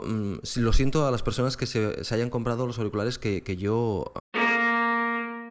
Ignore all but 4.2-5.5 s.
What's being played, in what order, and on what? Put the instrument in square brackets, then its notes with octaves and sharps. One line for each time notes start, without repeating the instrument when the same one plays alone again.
[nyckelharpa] A#3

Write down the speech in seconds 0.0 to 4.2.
mm, lo siento a las personas que se, se hayan comprado los auriculares que, que, yo,